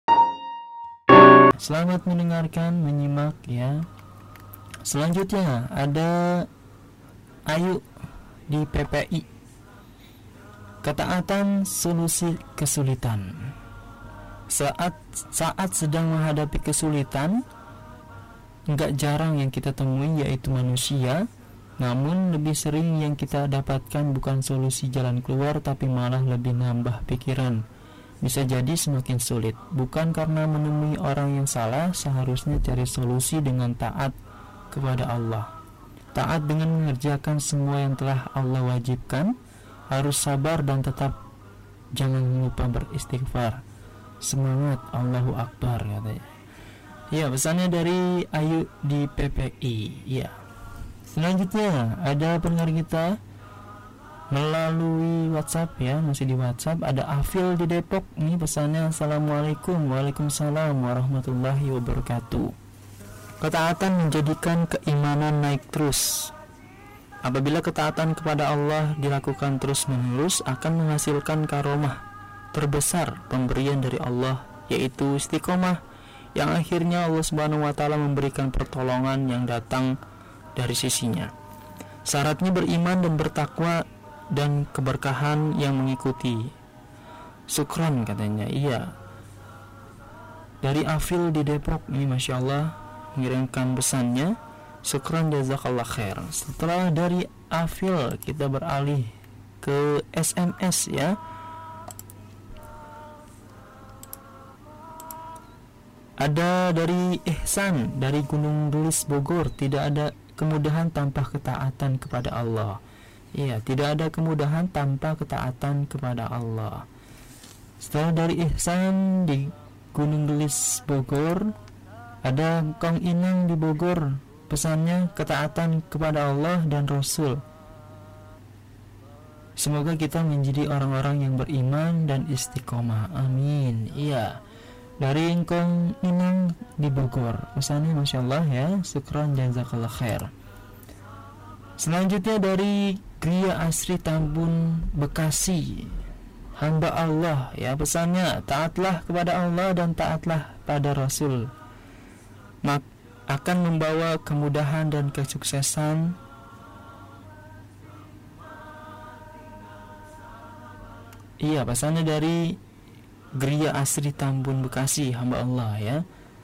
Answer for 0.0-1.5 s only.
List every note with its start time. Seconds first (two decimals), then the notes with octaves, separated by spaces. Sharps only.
0.08 A#5
1.09 C3 F#3 D4 C#5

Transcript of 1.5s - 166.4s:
Selamat mendengarkan menyimak ya. Selanjutnya ada Ayu di PPI ketaatan solusi kesulitan saat saat sedang menghadapi kesulitan nggak jarang yang kita temui yaitu manusia namun lebih sering yang kita dapatkan bukan solusi jalan keluar tapi malah lebih nambah pikiran. Bisa jadi semakin sulit, bukan karena menemui orang yang salah, seharusnya cari solusi dengan taat kepada Allah. Taat dengan mengerjakan semua yang telah Allah wajibkan, harus sabar dan tetap jangan lupa beristighfar. Semangat Allahu Akbar katanya. Ya, pesannya dari Ayu di PPI. Ya, Selanjutnya ada pendengar kita melalui WhatsApp ya masih di WhatsApp ada Afil di Depok ini pesannya Assalamualaikum Waalaikumsalam warahmatullahi wabarakatuh Ketaatan menjadikan keimanan naik terus Apabila ketaatan kepada Allah dilakukan terus menerus akan menghasilkan karomah terbesar pemberian dari Allah yaitu istiqomah yang akhirnya Allah Subhanahu wa taala memberikan pertolongan yang datang dari sisinya. Syaratnya beriman dan bertakwa dan keberkahan yang mengikuti. Sukron katanya, iya. Dari Afil di Depok ini Masya Allah mengirimkan pesannya Sukron jazakallah khair Setelah dari Afil kita beralih ke SMS ya Ada dari Ihsan dari Gunung Gelis Bogor Tidak ada kemudahan tanpa ketaatan kepada Allah. Iya, tidak ada kemudahan tanpa ketaatan kepada Allah. Setelah dari Ihsan di Gunung Gelis Bogor, ada Kong Inang di Bogor. Pesannya ketaatan kepada Allah dan Rasul. Semoga kita menjadi orang-orang yang beriman dan istiqomah. Amin. Iya dari Ingkong Inang di Bogor. Pesannya Masya Allah ya. Syukran jazakallah khair. Selanjutnya dari Gria Asri Tambun Bekasi. Hamba Allah ya. Pesannya taatlah kepada Allah dan taatlah pada Rasul. Mak akan membawa kemudahan dan kesuksesan. Iya pesannya dari Geria Asri Tambun Bekasi hamba Allah ya